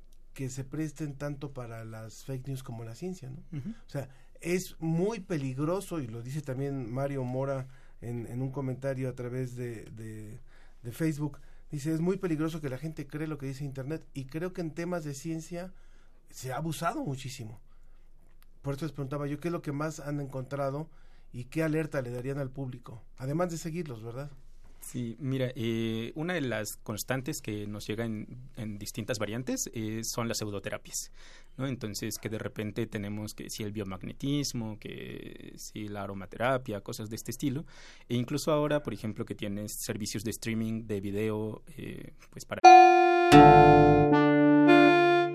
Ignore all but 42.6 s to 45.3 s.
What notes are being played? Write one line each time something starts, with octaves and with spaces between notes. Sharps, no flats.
F4 F#5
G#1 D3
D4
F4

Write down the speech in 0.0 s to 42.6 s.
que se presten tanto para las fake news como la ciencia, ¿no? O sea, es muy peligroso, y lo dice también Mario Mora en, en un comentario a través de, de, de Facebook, dice, es muy peligroso que la gente cree lo que dice Internet, y creo que en temas de ciencia se ha abusado muchísimo por eso les preguntaba yo qué es lo que más han encontrado y qué alerta le darían al público, además de seguirlos, ¿verdad? Sí, mira, eh, una de las constantes que nos llega en, distintas variantes eh, son las pseudoterapias, ¿no? Entonces, que de repente tenemos que si el biomagnetismo, que si la aromaterapia, cosas de este estilo, e incluso ahora, por ejemplo, que tienes servicios de streaming de video, eh, pues para